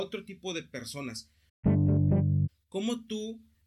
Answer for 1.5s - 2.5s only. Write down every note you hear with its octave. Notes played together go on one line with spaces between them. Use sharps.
G2 D3 G3 A3
G3 A3
F3 G3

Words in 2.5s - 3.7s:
cómo tú